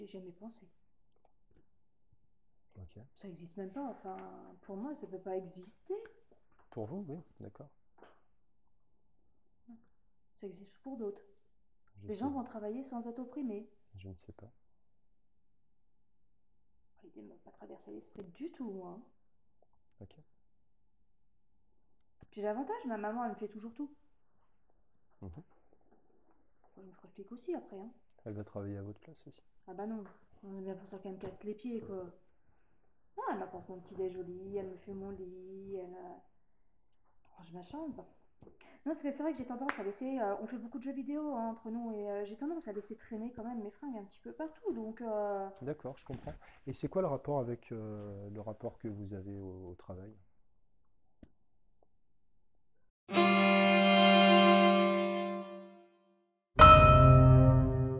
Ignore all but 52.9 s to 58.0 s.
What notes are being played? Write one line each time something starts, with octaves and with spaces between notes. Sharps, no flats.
G3 F4
F#1 D2 G#2 C3 D#5 E6